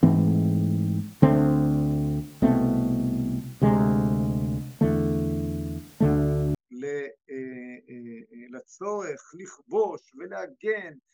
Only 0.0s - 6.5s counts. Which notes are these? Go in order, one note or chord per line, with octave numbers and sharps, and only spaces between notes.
G#2 E3 A3 C4
D2 D3 A3 C4
C2 B2 A3 C4
D2 C3 G#3
E2 D3 A3
D2 D3 A3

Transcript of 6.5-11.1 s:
אה, אה, לצורך לכבוש ולהגן